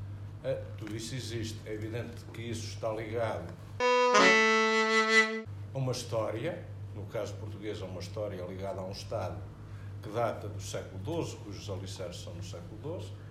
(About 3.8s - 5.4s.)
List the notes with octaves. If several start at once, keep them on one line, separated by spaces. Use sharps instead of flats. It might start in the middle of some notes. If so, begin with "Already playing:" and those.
Already playing: B3
G#3
C#3 F#3 A3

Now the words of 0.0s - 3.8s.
É, tudo isso existe. É evidente que isso está ligado